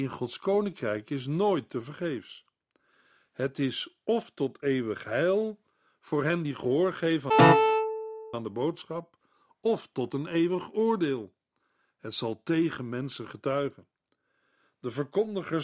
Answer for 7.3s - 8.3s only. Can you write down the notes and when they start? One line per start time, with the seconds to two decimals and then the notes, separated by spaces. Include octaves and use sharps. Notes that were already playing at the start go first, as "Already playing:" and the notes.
Already playing: A4
7.39 C#3 E3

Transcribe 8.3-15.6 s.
aan de boodschap, of tot een eeuwig oordeel. Het zal tegen mensen getuigen. De verkondiger